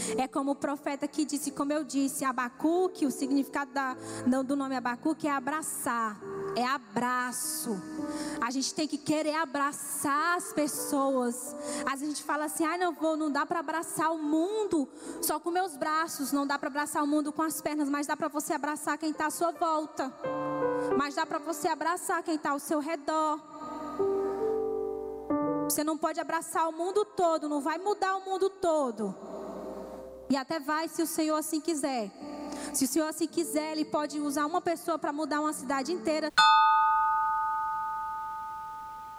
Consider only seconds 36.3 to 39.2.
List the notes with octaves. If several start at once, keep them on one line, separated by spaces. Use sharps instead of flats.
A5 D#6 F#6